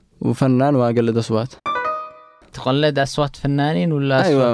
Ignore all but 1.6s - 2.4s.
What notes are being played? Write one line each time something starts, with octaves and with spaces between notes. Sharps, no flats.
D6
B4
D#5